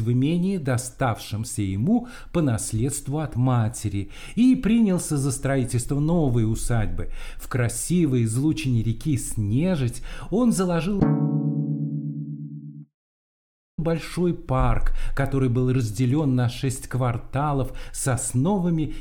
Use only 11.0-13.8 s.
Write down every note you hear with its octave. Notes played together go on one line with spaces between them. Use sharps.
D3 D#3 A3 C#4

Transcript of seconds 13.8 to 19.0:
большой парк, который был разделен на шесть кварталов сосновыми